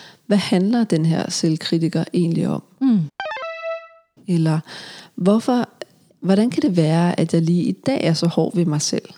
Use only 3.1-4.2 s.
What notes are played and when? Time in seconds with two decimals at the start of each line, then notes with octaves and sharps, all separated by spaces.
3.20 G5
3.25 D#5
3.31 A5
3.37 C5
3.42 E5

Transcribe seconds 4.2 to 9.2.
Eller hvorfor, hvordan kan det være, at jeg lige i dag er så hård ved mig selv?